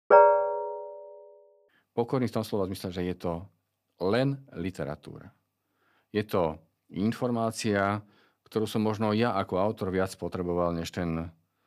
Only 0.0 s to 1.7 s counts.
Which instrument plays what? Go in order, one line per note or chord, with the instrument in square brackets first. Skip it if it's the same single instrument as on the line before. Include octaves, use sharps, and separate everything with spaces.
[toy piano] G#4 B4 C#5 D5 G5 A#5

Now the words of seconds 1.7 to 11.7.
pokorný v tom slova zmysle, že je to len literatúra. Je to informácia, ktorú som možno ja ako autor viac potreboval, než ten